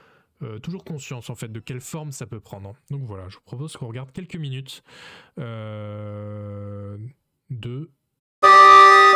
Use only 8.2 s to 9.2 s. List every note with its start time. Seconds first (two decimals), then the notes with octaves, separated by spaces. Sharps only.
8.43 G4 D5 D#6